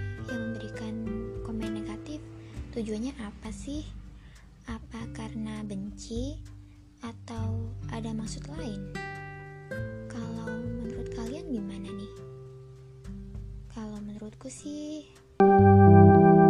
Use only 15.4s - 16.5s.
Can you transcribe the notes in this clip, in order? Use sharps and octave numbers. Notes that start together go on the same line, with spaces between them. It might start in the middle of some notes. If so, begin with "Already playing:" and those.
Already playing: G3 G4
G2
E3
E3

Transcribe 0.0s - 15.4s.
yang memberikan komen negatif tujuannya apa sih? Apa karena benci atau ada maksud lain? Kalau menurut kalian gimana nih? Kalau menurutku sih